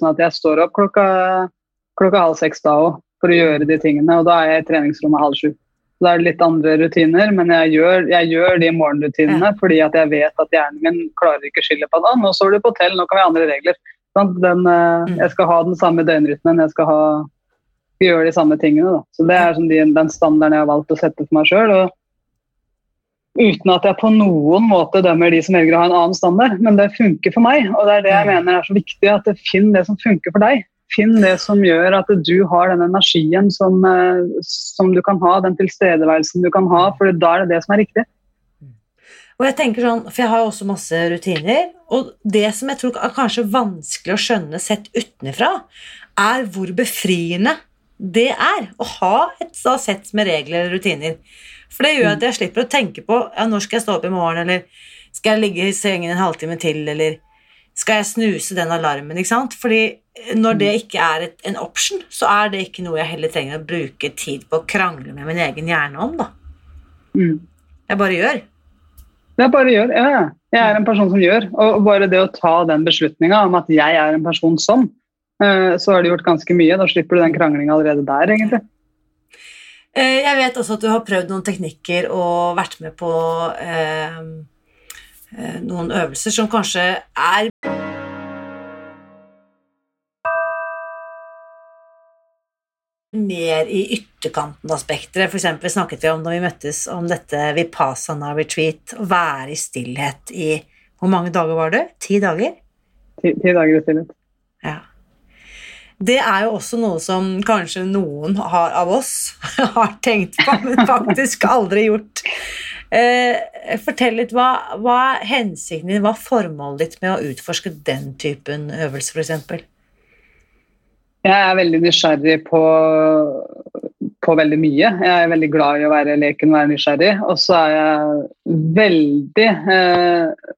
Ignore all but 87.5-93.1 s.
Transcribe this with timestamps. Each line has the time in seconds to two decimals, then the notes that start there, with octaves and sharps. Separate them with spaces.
87.63 G2 D#3 C#4 D#4 B6
90.25 E5 B5 D6 D#6 G6 E7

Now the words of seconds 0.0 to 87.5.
sånn at jeg står opp klokka, klokka halv seks da òg for å gjøre de tingene. Og da er jeg i treningsrommet halv sju. Da er det litt andre rutiner, men jeg gjør, jeg gjør de morgenrutinene ja. fordi at jeg vet at hjernen min klarer ikke å skille på det. Nå står du på hotell, nå kan vi ha andre regler. Den, eh, mm. Jeg skal ha den samme døgnrytmen, jeg skal ha, gjøre de samme tingene. Da. Så Det er sånn de, den standarden jeg har valgt å sette for meg sjøl. Uten at jeg på noen måte dømmer de som velger å ha en annen standard, men det funker for meg. Og det er det jeg mm. mener er så viktig, at finn det som funker for deg. Finn det som gjør at du har den energien som, eh, som du kan ha, den tilstedeværelsen du kan ha, for da er det det som er riktig. Og jeg tenker sånn, for jeg har jo også masse rutiner, og det som jeg tror er kanskje vanskelig å skjønne sett utenfra, er hvor befriende det er å ha et sett med regler eller rutiner. For det gjør at jeg slipper å tenke på ja, når skal jeg stå opp i morgen, eller skal jeg ligge i sengen en halvtime til, eller skal jeg snuse den alarmen? ikke sant? Fordi når det ikke er et, en option, så er det ikke noe jeg heller trenger å bruke tid på å krangle med min egen hjerne om. da. Mm. Jeg bare gjør. Jeg bare gjør, ja. Jeg er en person som gjør. Og bare det å ta den beslutninga om at jeg er en person som, eh, så har du gjort ganske mye. Da slipper du den kranglinga allerede der, egentlig. Eh, jeg vet også at du har prøvd noen teknikker og vært med på eh, eh, noen øvelser som kanskje er